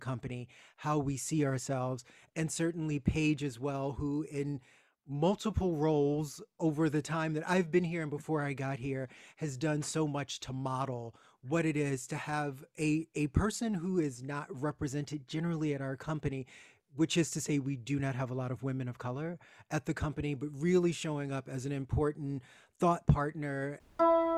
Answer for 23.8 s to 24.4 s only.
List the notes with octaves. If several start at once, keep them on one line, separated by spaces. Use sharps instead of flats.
E4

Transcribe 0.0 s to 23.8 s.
company, how we see ourselves, and certainly Paige as well, who in multiple roles over the time that I've been here and before I got here has done so much to model what it is to have a a person who is not represented generally at our company which is to say we do not have a lot of women of color at the company, but really showing up as an important thought partner,